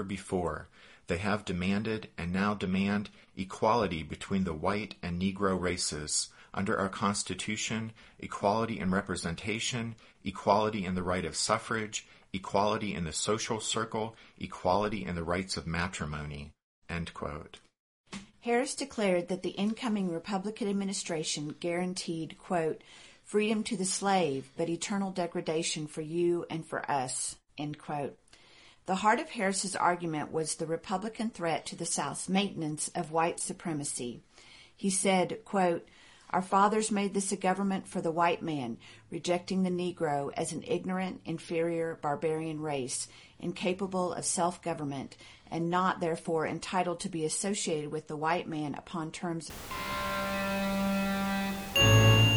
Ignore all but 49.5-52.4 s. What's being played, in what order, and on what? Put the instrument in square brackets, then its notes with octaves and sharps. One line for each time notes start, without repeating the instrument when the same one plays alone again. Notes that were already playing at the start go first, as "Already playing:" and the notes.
[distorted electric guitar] G3 C6
[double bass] A1 A#2 [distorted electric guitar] F2 D4 [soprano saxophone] C#5 [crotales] F7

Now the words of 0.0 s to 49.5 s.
before. They have demanded and now demand equality between the white and Negro races, under our Constitution, equality in representation, equality in the right of suffrage, equality in the social circle, equality in the rights of matrimony. Harris declared that the incoming Republican administration guaranteed, quote, freedom to the slave, but eternal degradation for you and for us, end quote. The heart of Harris's argument was the Republican threat to the South's maintenance of white supremacy. He said, quote, our fathers made this a government for the white man, rejecting the Negro as an ignorant, inferior, barbarian race, incapable of self-government, and not therefore entitled to be associated with the white man upon terms